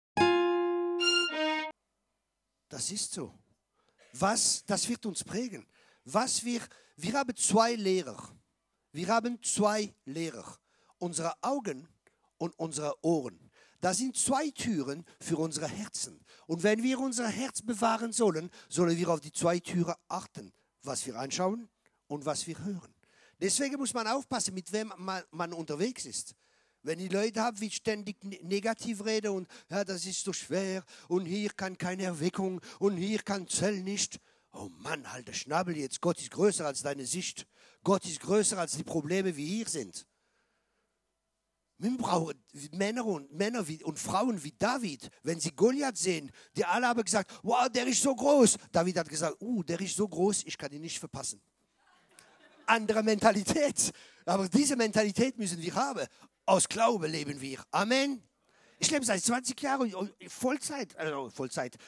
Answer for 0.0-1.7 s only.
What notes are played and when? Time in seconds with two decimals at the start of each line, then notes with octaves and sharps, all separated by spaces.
0.17 F4 G#5
1.01 F6
1.33 D#4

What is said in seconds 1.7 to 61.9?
Das ist so. Was, das wird uns prägen. Was wir, wir haben zwei Lehrer. Wir haben zwei Lehrer. Unsere Augen und unsere Ohren. Das sind zwei Türen für unsere Herzen. Und wenn wir unser Herz bewahren sollen, sollen wir auf die zwei Türen achten, was wir anschauen und was wir hören. Deswegen muss man aufpassen, mit wem man, man unterwegs ist. Wenn die Leute haben, wie ständig negativ reden und ja, das ist so schwer und hier kann keine Erweckung und hier kann Zell nicht. Oh Mann, halt der Schnabel jetzt. Gott ist größer als deine Sicht. Gott ist größer als die Probleme, wie hier sind. Wir brauchen Männer und, Männer wie, und Frauen wie David, wenn sie Goliath sehen, die alle haben gesagt, wow, der ist so groß. David hat gesagt, uh, der ist so groß, ich kann ihn nicht verpassen. Andere Mentalität. Aber diese Mentalität müssen wir haben. Aus Glaube leben wir. Amen. Ich lebe seit 20 Jahren Vollzeit. Also Vollzeit.